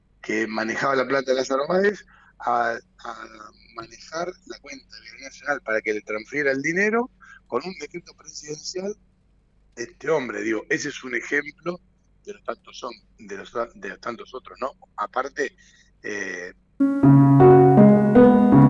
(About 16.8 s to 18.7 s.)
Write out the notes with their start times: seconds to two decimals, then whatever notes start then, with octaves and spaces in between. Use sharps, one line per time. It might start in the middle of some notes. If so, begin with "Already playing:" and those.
Already playing: C#4
17.03 C#3
17.40 F#4
17.77 G#3
18.15 B3
18.52 C#3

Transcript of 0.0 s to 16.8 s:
que manejaba la plata de Lázaro Báez a, a manejar la cuenta de Bienestar Nacional para que le transfiera el dinero con un decreto presidencial de este hombre. Digo, ese es un ejemplo de los tantos, son, de los, de los tantos otros, ¿no? Aparte, eh,